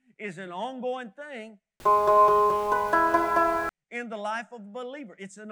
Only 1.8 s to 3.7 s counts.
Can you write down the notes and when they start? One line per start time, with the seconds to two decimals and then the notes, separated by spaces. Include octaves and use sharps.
1.85 G#3
2.07 G#3
2.28 G#3
2.50 G#3
2.72 B4
2.93 E4
3.14 E4
3.36 E4